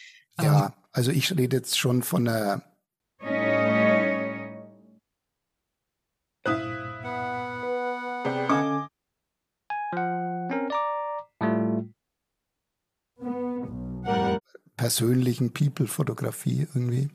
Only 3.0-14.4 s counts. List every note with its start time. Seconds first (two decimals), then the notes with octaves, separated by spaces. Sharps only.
3.22 A2 G3 C#4 D#4 C#5 D#5
6.46 C2 G2 A#2 E4 C5 F5 D#6 F#6
7.04 B3 F#5
7.63 B4
8.25 C3 G#4 D5 G5
8.49 D3 C#4 A4 D#5 F5 G#5 D6 G#6
9.70 G#5
9.93 F3 F#5
10.50 C4 C#4 A#4
10.70 D5 A#5 D6
11.41 A2 G3 A3 F4
13.21 B3
13.66 B1
14.05 F2 A2 G3 A#4 F#5